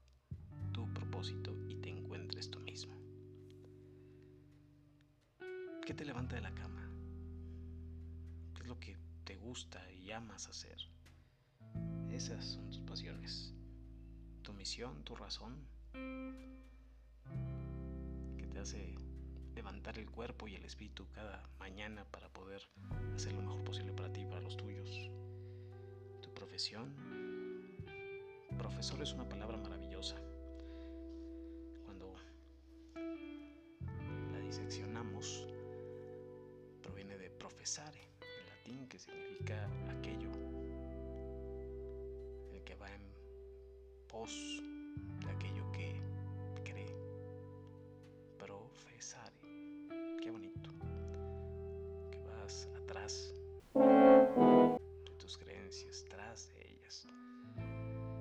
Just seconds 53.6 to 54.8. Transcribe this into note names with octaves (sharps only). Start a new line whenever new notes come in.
D3 A3 C4 C#4 C5
B2 D#3 E3 G#3 B3